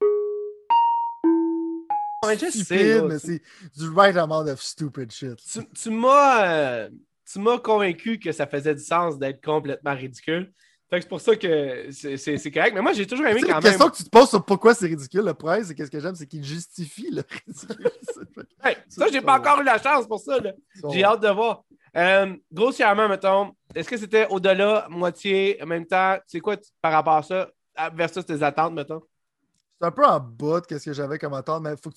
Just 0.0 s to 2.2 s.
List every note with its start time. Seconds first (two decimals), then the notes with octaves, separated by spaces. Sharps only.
0.01 G#4
0.70 A#5
1.24 E4
1.90 G#5